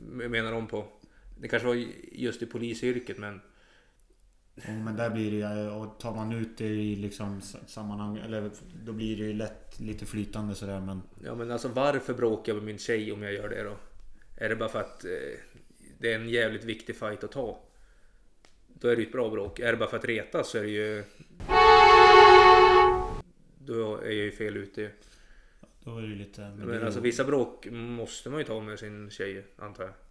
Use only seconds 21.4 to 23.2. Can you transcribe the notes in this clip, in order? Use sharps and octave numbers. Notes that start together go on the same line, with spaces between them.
F#4 G#4 A4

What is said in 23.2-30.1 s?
Då är jag ju fel ute ju. Då är det ju lite... Men, Men det alltså vissa bråk måste man ju ta med sin tjej antar jag.